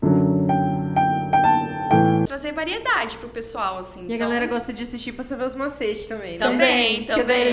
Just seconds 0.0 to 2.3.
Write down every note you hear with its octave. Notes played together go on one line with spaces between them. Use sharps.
F#2 D3 F#3
G5
G5
G5
A5
A2 E3 G5